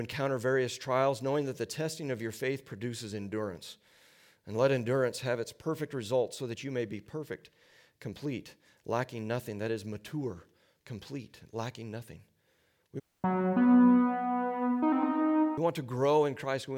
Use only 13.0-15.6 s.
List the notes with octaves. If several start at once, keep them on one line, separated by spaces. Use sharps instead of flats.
F#3
B3
D#4
C4
D#4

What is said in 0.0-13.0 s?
encounter various trials, knowing that the testing of your faith produces endurance. And let endurance have its perfect result, so that you may be perfect, complete, lacking nothing. That is, mature, complete, lacking nothing. We